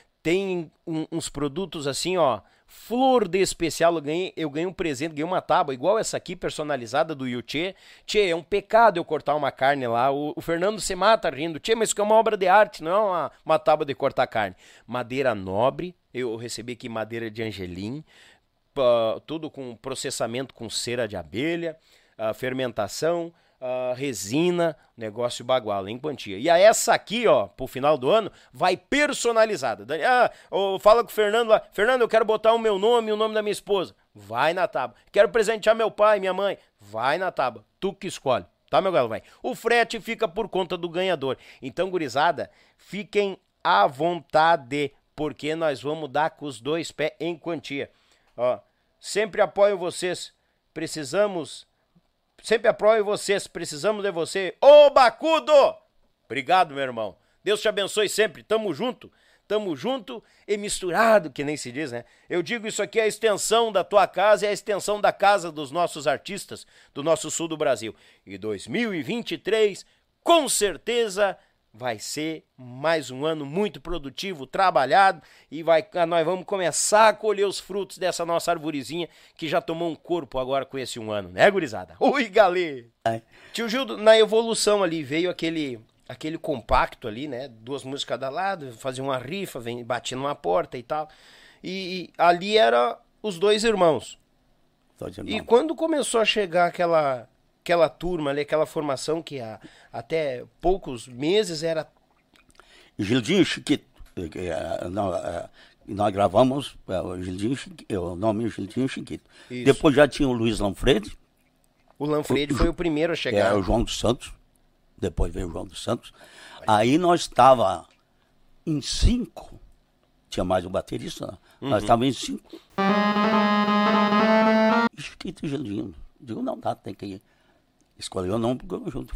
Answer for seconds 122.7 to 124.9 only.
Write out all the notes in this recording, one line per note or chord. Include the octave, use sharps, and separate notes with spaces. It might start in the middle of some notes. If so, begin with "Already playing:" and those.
G3
G#3
G#3
A3
G#3
G#3
A3
G#3
G#3
A3
A3
A#3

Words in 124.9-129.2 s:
Chiquito e Gildinho. Digo, não dá, tem que ir escolheu o nome do conjunto.